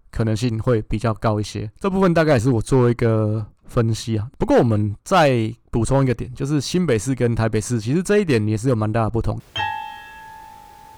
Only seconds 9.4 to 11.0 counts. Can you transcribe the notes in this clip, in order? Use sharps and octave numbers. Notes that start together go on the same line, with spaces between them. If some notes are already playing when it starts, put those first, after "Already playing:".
G#5 A5 G#6 A#6 E7 G7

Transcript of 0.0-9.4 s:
可能性会比较高一些，这部分大概也是我做一个分析啊。不过我们再补充一个点，就是新北市跟台北市，其实这一点也是有蛮大的不同。